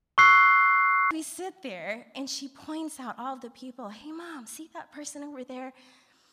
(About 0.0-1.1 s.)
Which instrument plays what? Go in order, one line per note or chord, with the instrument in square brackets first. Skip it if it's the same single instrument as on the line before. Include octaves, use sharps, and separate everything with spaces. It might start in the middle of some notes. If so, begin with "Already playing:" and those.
[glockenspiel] C#6 E6 F#6 C7